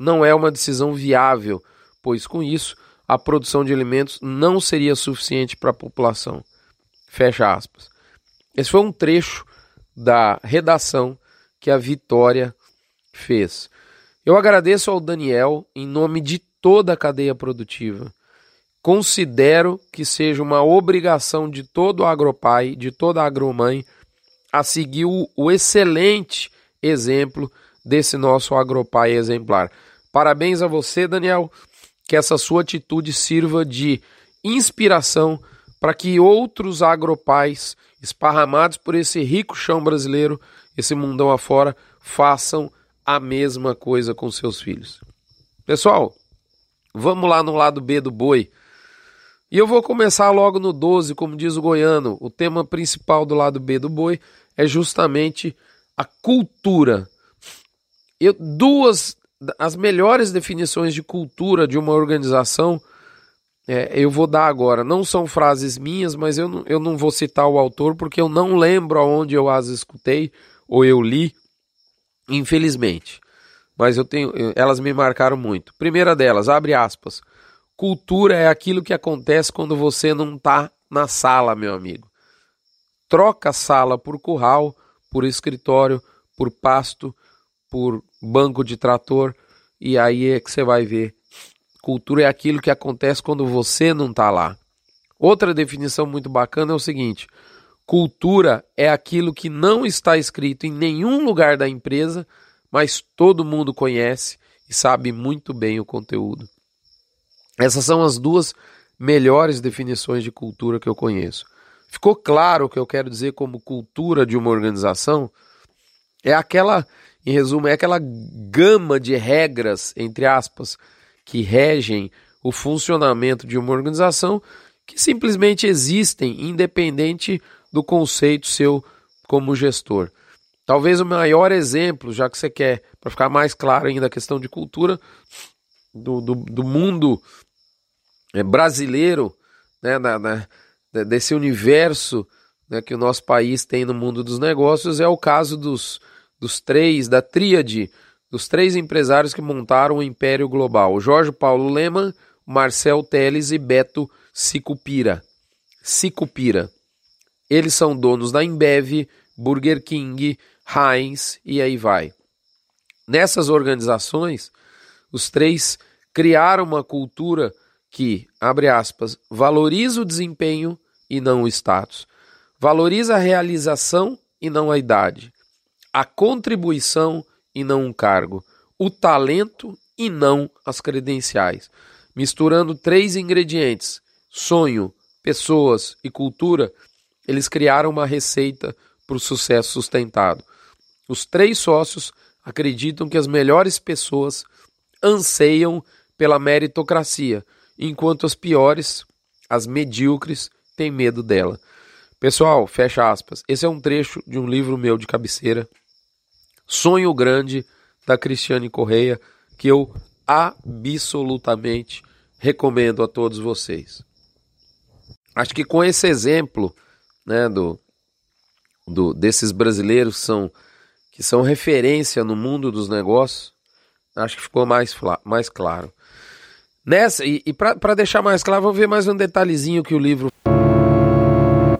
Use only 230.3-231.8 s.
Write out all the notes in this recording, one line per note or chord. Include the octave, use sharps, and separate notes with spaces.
D2 A2 C#3 E4 F4 C#5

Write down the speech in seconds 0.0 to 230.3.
não é uma decisão viável, pois com isso a produção de alimentos não seria suficiente para a população. Fecha aspas. Esse foi um trecho da redação que a Vitória fez. Eu agradeço ao Daniel em nome de toda a cadeia produtiva. Considero que seja uma obrigação de todo agropai, de toda agromãe, a seguir o, o excelente exemplo desse nosso agropai exemplar. Parabéns a você, Daniel que essa sua atitude sirva de inspiração para que outros agropais esparramados por esse rico chão brasileiro, esse mundão afora, façam a mesma coisa com seus filhos. Pessoal, vamos lá no lado B do boi. E eu vou começar logo no 12, como diz o goiano. O tema principal do lado B do boi é justamente a cultura. Eu, duas as melhores definições de cultura de uma organização é, eu vou dar agora. Não são frases minhas, mas eu não, eu não vou citar o autor porque eu não lembro aonde eu as escutei ou eu li, infelizmente. Mas eu tenho, elas me marcaram muito. Primeira delas, abre aspas. Cultura é aquilo que acontece quando você não está na sala, meu amigo. Troca sala por curral, por escritório, por pasto, por banco de trator e aí é que você vai ver. Cultura é aquilo que acontece quando você não está lá. Outra definição muito bacana é o seguinte: cultura é aquilo que não está escrito em nenhum lugar da empresa, mas todo mundo conhece e sabe muito bem o conteúdo. Essas são as duas melhores definições de cultura que eu conheço. Ficou claro o que eu quero dizer como cultura de uma organização? É aquela, em resumo, é aquela gama de regras, entre aspas, que regem o funcionamento de uma organização que simplesmente existem, independente do conceito seu como gestor. Talvez o maior exemplo, já que você quer, para ficar mais claro ainda a questão de cultura, do, do, do mundo é, brasileiro, né, da, desse universo né, que o nosso país tem no mundo dos negócios, é o caso dos, dos três, da tríade, dos três empresários que montaram o Império Global: Jorge Paulo Leman, Marcel Teles e Beto Sicupira. Sicupira. Eles são donos da Embev, Burger King, Heinz e aí vai. Nessas organizações, os três criaram uma cultura que, abre aspas, valoriza o desempenho e não o status, valoriza a realização e não a idade, a contribuição e não um cargo, o talento e não as credenciais, misturando três ingredientes: sonho, pessoas e cultura. Eles criaram uma receita para o sucesso sustentado. Os três sócios acreditam que as melhores pessoas anseiam pela meritocracia, enquanto as piores, as medíocres, têm medo dela. Pessoal, fecha aspas. Esse é um trecho de um livro meu de cabeceira, Sonho Grande, da Cristiane Correia, que eu absolutamente recomendo a todos vocês. Acho que com esse exemplo, né, do do, desses brasileiros que são, que são referência no mundo dos negócios, acho que ficou mais, mais claro. Nessa, e, e para deixar mais claro, vamos ver mais um detalhezinho que o livro